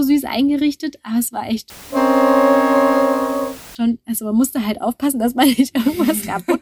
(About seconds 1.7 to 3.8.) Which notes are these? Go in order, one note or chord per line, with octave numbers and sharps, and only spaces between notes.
C4 C#4 A#4 C5 C#5 D#5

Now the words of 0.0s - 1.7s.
süß eingerichtet, aber es war echt